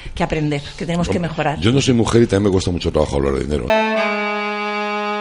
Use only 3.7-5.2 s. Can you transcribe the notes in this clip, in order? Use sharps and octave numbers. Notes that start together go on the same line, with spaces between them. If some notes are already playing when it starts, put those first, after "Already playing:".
Already playing: A3
G#3